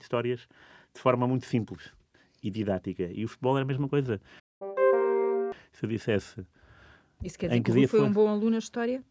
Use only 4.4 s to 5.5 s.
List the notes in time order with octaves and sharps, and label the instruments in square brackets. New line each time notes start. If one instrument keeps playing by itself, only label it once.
[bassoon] G3
[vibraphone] G4 [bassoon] C5
[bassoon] A#3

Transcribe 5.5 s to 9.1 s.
Se eu dissesse. Isso quer dizer que, que foi, um bom aluno na história?